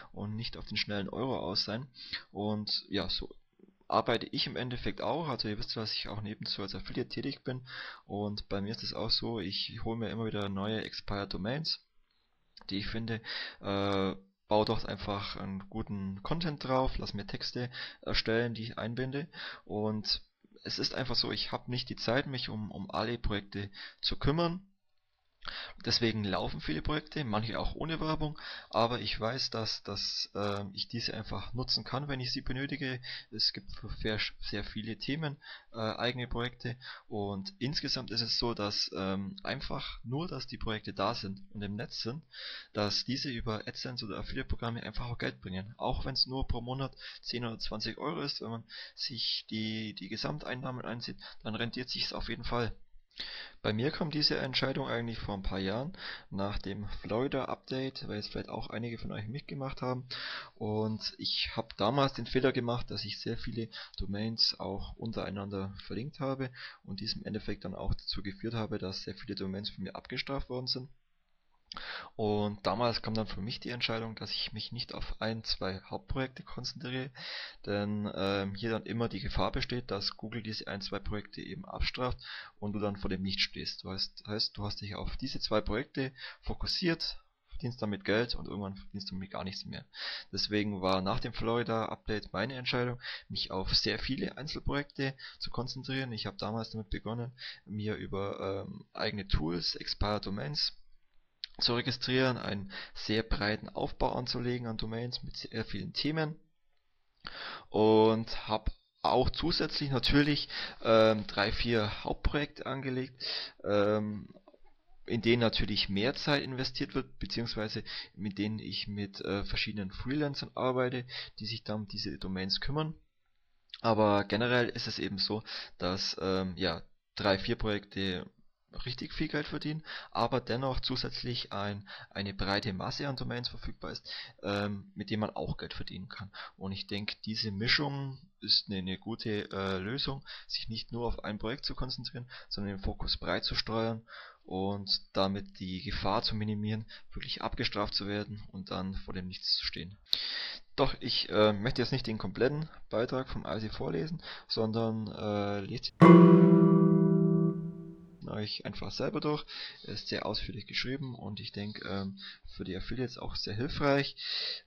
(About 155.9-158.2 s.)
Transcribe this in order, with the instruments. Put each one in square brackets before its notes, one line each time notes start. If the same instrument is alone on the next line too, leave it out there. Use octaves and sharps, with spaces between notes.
[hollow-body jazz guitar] E3 G3 B4 [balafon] F3 E4 F4